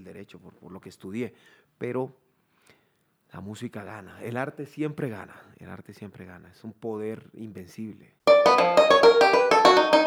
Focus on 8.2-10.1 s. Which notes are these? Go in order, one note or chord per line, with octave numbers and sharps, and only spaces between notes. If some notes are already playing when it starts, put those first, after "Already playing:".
D5
B3
F3
D#5
C#5
A#4
G4
B4
A4
F#4
D#4
D#4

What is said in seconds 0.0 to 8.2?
el derecho, por, por lo que estudié. Pero la música gana, el arte siempre gana, el arte siempre gana, es un poder invencible.